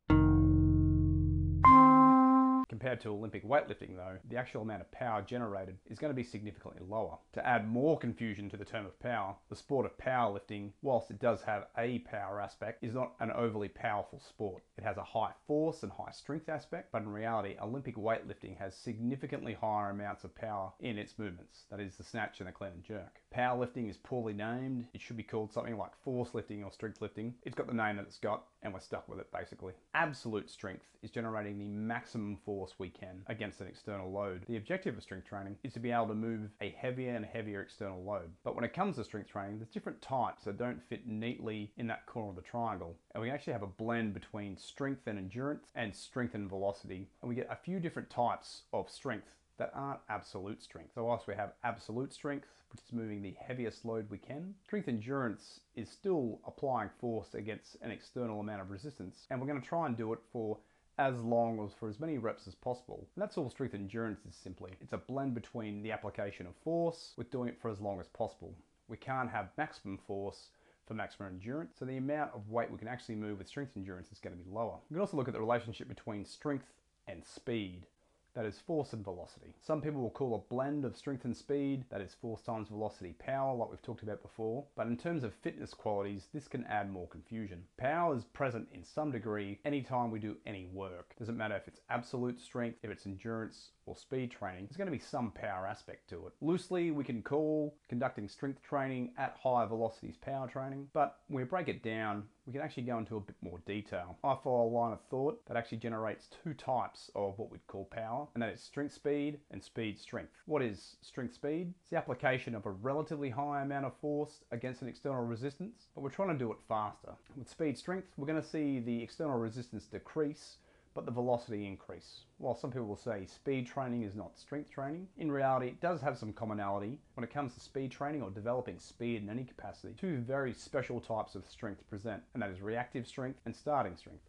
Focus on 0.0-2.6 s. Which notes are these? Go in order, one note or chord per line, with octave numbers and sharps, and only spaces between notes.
F1 D#3
C4 C6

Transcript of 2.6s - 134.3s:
Compared to Olympic weightlifting though, the actual amount of power generated is going to be significantly lower. To add more confusion to the term of power, the sport of powerlifting, whilst it does have a power aspect, is not an overly powerful sport. It has a high force and high strength aspect, but in reality, Olympic weightlifting has significantly higher amounts of power in its movement movements, that is the snatch and the clean and jerk. Powerlifting is poorly named. It should be called something like force lifting or strength lifting. It's got the name that it's got and we're stuck with it basically. Absolute strength is generating the maximum force we can against an external load. The objective of strength training is to be able to move a heavier and heavier external load. But when it comes to strength training, there's different types that don't fit neatly in that corner of the triangle. And we actually have a blend between strength and endurance and strength and velocity. And we get a few different types of strength that aren't absolute strength. So whilst we have absolute strength, which is moving the heaviest load we can, strength endurance is still applying force against an external amount of resistance. And we're to try and do it for as long as for as many reps as possible. And that's all strength endurance is simply. It's a blend between the application of force with doing it for as long as possible. We can't have maximum force for maximum endurance, so the amount of weight we can actually move with strength endurance is going to be lower. We can also look at the relationship between strength and speed that is force and velocity. Some people will call a blend of strength and speed, that is force times velocity power, like we've talked about before. But in terms of fitness qualities, this can add more confusion. Power is present in some degree anytime we do any work. Doesn't matter if it's absolute strength, if it's endurance, or speed training, there's going to be some power aspect to it. Loosely, we can call conducting strength training at higher velocities power training, but when we break it down, we can actually go into a bit more detail. I follow a line of thought that actually generates two types of what we'd call power, and that is strength speed and speed strength. What is strength speed? It's the application of a relatively high amount of force against an external resistance, but we're trying to do it faster. With speed strength, we're going to see the external resistance decrease but the velocity increase. While some people will say speed training is not strength training, in reality it does have some commonality when it comes to speed training or developing speed in any capacity. Two very special types of strength present, and that is reactive strength and starting strength.